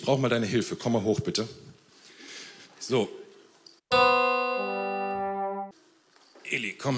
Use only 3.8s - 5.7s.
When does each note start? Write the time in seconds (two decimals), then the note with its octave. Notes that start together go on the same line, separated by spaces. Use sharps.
3.92 B3 C5
4.59 G3